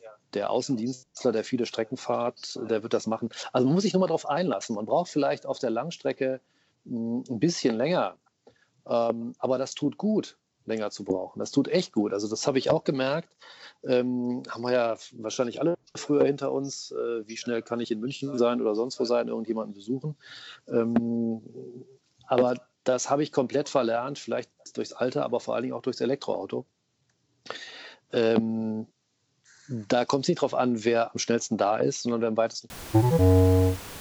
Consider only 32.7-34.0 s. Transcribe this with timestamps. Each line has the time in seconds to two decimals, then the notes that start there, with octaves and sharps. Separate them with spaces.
32.94 A2
33.02 B2
33.10 E3
33.18 F#2